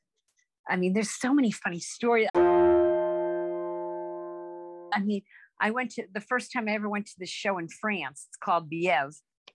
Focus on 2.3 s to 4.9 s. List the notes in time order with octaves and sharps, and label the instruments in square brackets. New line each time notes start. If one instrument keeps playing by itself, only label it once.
[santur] F3 C5 D#5